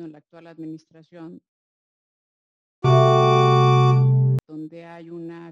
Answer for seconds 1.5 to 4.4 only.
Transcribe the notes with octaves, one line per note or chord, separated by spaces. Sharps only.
C3 G3 A3 F#4 D6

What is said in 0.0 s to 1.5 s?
en la actual administración,